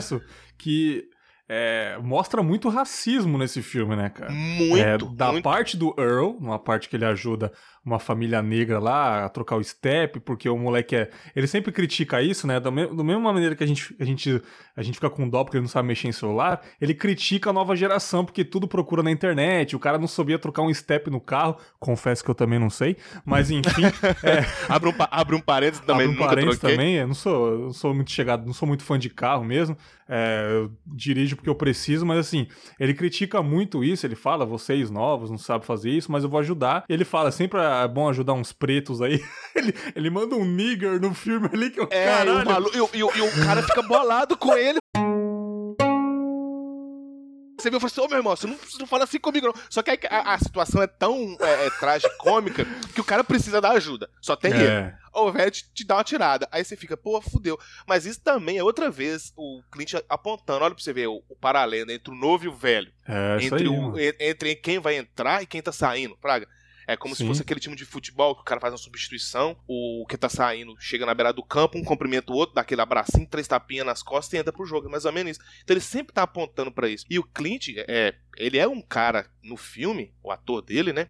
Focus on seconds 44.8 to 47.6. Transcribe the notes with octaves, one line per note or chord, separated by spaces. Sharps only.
G#3
C#4